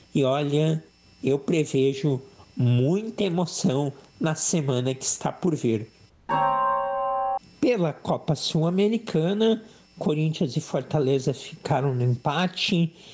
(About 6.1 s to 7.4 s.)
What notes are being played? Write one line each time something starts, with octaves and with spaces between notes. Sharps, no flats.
C4 C5 C#5 A#5